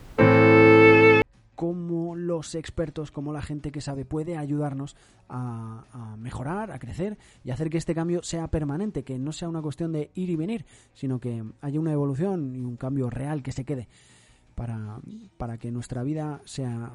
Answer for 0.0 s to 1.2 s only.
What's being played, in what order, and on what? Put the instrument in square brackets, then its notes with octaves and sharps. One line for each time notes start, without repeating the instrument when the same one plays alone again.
[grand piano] A2 E3 C4 [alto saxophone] A4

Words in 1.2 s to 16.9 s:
cómo los expertos, cómo la gente que sabe puede ayudarnos a, mejorar, a crecer y hacer que este cambio sea permanente, que no sea una cuestión de ir y venir, sino que haya una evolución y un cambio real que se quede para, para que nuestra vida sea